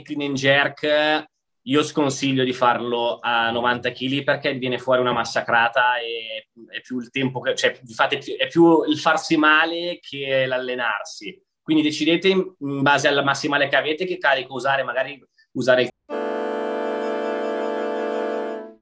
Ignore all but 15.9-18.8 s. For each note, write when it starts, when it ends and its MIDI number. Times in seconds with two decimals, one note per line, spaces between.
16.11 18.73 57
16.11 18.73 59
16.11 18.73 62
16.11 18.73 64
16.11 18.73 65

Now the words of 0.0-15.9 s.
clean and jerk, io sconsiglio di farlo a 90 kg perché viene fuori una massacrata e è più il tempo che, cioè, è più il farsi male che l'allenarsi quindi decidete in base alla massimale che avete che carico usare, magari usare il